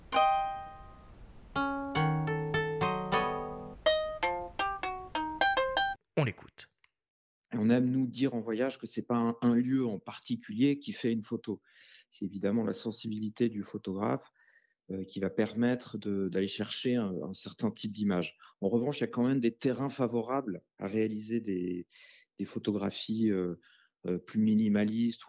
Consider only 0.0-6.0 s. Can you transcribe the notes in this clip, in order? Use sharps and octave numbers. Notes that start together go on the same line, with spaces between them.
D#5 G5 C6
C#4
D#3 C#5 F#5
A4
A4
F#3 C5 D#5
G3 B3 A4 C#5 D#5
D#5
F3
G4
F#4
D#4
G5
C5
G5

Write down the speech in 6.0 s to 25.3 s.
On l'écoute. On aime nous dire en voyage que c'est pas un, lieu en particulier qui fait une photo. C'est évidemment la sensibilité du photographe qui va permettre d'aller chercher un, certain type d'image. En revanche, il y a quand même des terrains favorables à réaliser des, photographies plus minimalistes